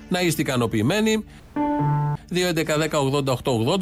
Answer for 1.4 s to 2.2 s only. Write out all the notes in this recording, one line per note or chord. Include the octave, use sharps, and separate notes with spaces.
D4
D3